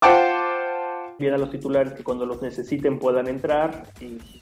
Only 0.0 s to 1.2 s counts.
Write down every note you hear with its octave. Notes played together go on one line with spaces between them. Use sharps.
F4 C5 F#5 G5 A5 D6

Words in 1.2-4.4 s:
bien a los titulares, que cuando los necesiten puedan entrar y,